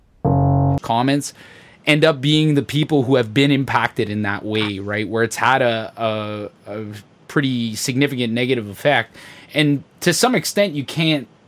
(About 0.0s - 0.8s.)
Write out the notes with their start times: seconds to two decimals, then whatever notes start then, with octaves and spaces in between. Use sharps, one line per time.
0.25 F#1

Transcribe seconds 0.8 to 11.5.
comments end up being the people who have been impacted in that way, right? Where it's had a, a, a pretty significant negative effect, and to some extent, you can't